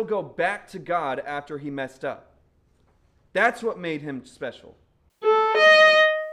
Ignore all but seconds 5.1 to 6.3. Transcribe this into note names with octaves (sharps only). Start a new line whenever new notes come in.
A4
D#5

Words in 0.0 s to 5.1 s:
go back to God after he messed up. That's what made him special.